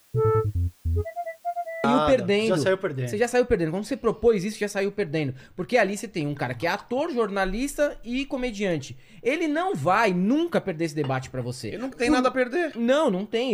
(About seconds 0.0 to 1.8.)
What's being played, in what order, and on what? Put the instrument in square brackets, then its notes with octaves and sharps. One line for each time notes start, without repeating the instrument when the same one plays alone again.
[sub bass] B2 [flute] A4
[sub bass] A2
A2
G#2
F2
E2
[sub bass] F2 [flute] G#4
[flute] E5
F5
E5
F5
F5
E5